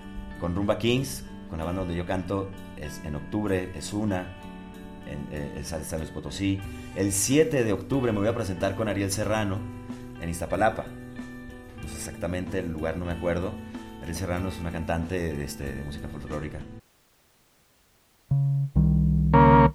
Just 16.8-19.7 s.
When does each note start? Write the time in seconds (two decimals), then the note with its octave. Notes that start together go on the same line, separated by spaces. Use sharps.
18.31 C#3
18.75 C2 D#3 G3
19.34 C#3 A#3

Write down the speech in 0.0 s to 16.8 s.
Con Rumba Kings, con la banda donde yo canto, es, en octubre es una. En, eh, es San Luis Potosí. El 7 de octubre me voy a presentar con Ariel Serrano en Iztapalapa. No sé exactamente el lugar, no me acuerdo. Ariel Serrano es una cantante de, este, de música folclórica.